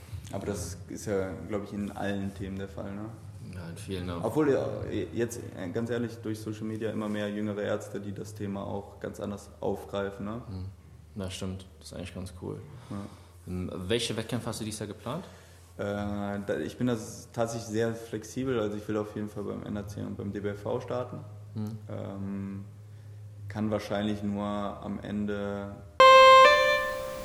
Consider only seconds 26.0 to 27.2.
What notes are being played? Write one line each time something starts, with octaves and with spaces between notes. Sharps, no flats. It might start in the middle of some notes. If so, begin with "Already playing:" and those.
Already playing: C5
D5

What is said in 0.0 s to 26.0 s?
Aber das ist ja, glaube ich, in allen Themen der Fall. Ne? Ja, in vielen. Ne? Obwohl jetzt, äh, ganz ehrlich, durch Social Media immer mehr jüngere Ärzte, die das Thema auch ganz anders aufgreifen. Ne? Na, stimmt. Das ist eigentlich ganz cool. Ja. Ähm, Welche Wettkämpfe hast du dieses Jahr geplant? Äh, ich bin das tatsächlich sehr flexibel, also ich will auf jeden Fall beim NRC und beim DBFV starten. Ähm, kann wahrscheinlich nur am Ende